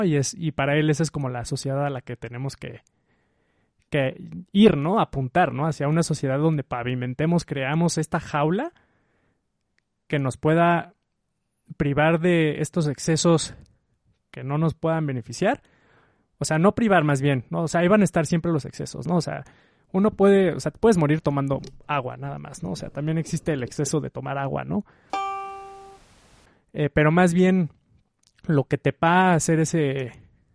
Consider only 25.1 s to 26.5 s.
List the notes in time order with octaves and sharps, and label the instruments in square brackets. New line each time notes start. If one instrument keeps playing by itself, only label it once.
[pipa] G4